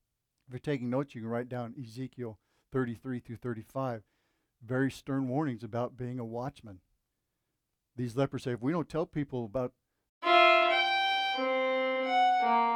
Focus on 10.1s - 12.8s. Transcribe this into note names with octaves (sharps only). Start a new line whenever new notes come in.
F4 E5
G5
C4
F#5
A#3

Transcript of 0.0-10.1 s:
If you're taking notes, you can write down Ezekiel 33 through 35. Very stern warnings about being a watchman. These lepers say, if we don't tell people about,